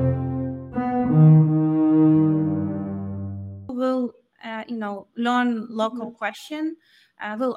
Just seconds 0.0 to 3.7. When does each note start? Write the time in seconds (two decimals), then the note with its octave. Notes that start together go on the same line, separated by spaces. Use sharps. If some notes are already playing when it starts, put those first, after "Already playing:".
Already playing: F2 C3 C4
0.75 B3
1.11 D#3
1.47 D#3
2.16 G2